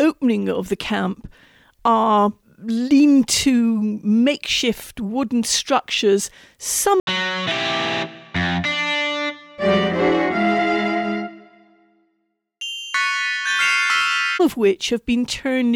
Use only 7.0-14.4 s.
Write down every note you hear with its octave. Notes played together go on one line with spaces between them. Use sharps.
F#3
E3 G4
F2
D4
F2 G3 G#3 F#4 G4 D5
D4 E4 F#4 G#4 C5
G#3 E4 F5
F7 G7
C#6 F#6 A6 B6 C#7
G6 A6 D#7 G7
F6 A6 C7 C#7 E7 F7
C#6 E6 F6 B6 D#7 G7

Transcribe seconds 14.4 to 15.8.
of which have been turned